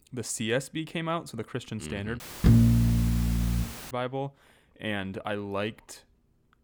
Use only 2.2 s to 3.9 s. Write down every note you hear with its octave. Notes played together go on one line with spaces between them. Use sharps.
A#1 A#2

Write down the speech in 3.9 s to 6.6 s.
Bible, and I liked